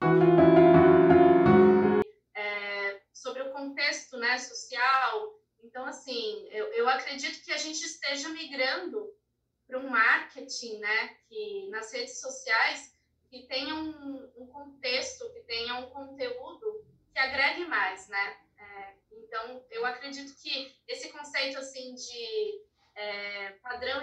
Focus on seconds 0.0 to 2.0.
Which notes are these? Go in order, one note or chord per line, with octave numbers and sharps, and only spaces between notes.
E3 F#4
F4
F#2 E4
F4
F#2 F#4
F#2 F4
G#2 F#4
G#3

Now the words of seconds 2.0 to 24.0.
é, sobre o contexto né, social, então, assim, eu, eu acredito que a gente esteja migrando para um marketing, né, que nas redes sociais que tenha um, um, contexto, que tenha um conteúdo que agregue mais, né? É, então, eu acredito que esse conceito, assim, de é, padrão